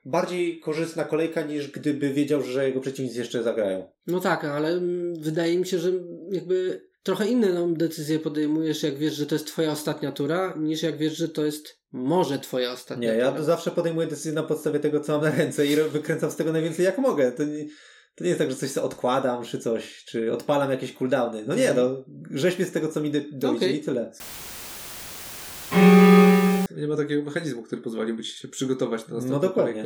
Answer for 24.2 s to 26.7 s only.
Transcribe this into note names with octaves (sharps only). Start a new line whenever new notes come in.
F#3 G3 G#4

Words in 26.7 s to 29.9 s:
Nie ma takiego mechanizmu, który pozwoliłby ci się przygotować na No dokładnie. kolejkę.